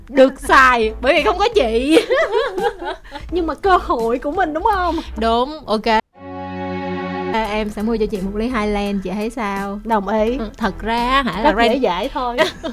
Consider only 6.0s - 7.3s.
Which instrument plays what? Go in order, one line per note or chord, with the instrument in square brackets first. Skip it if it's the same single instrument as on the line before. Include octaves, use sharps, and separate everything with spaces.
[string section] F#2 F#3 C#4 F#4